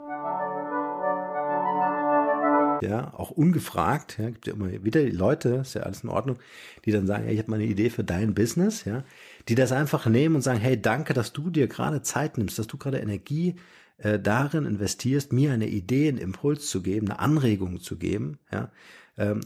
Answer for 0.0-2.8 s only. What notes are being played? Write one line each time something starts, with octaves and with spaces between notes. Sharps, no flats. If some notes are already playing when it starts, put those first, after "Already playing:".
Already playing: D4
D3 F#5
F#3 E5
D3 D5
D4 A4
D3 B4
F#3
D3 D5
D4
D3 F#5
F#3 A5
D3 B5
D4 A5
D3 A5
A3 A5
D3 D5
D4 E5
B4
D3 A4